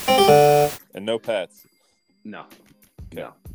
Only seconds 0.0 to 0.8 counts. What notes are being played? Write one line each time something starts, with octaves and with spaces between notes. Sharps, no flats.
C4
G4
D3